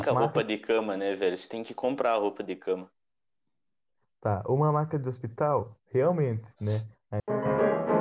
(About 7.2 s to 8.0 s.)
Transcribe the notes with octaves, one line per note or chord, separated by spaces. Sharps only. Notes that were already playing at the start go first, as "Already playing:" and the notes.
C3 G#3
C#2 G#3 C4 B5
G#3 A#3 G4 G#4 C#5
E3
D3 E3 F3 G#3 A3 B3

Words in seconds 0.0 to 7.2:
Ma- com a maca- roupa de cama, né, velho? Você tem que comprar a roupa de cama. Tá, uma maca de hospital, realmente, né? A